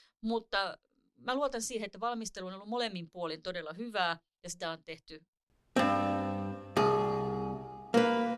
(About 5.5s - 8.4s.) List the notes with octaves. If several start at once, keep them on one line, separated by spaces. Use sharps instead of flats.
G2 C4
C2 G#4
A#3 B4